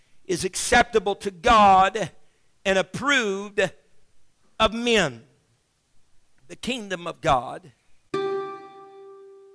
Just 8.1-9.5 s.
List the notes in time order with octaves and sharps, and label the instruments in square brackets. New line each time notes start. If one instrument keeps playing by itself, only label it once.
[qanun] G4